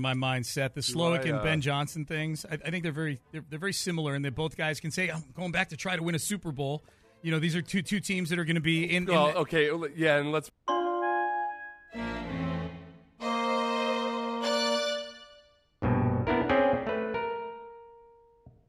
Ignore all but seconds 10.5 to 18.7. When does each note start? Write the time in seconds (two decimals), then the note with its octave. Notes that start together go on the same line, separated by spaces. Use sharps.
10.68 D4 F4 D5 C6
11.02 G#5
11.93 A1 F3 A#3 D4 E5
12.26 F2 A2 E3 A3 C4 C#4
13.21 A#3 C5 D#5
14.42 D5 F#6 A6
15.82 A#1 G2 B2
16.27 B3 D4 E4 A#4
16.49 C4 C#4 G#4 C#5 D5 G5
16.87 A3 B4
17.14 A#4